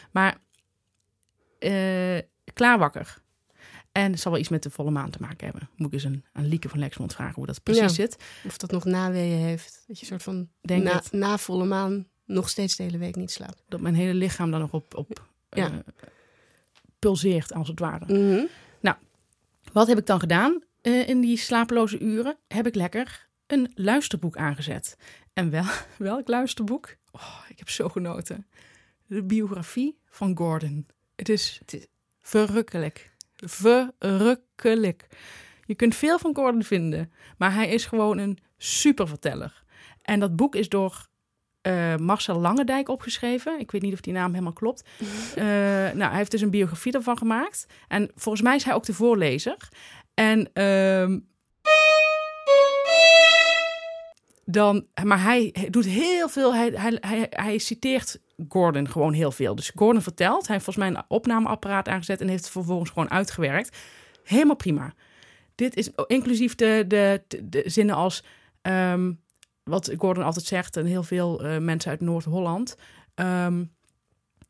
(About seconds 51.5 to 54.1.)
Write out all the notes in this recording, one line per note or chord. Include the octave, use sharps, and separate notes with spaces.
D#5
C#5
E5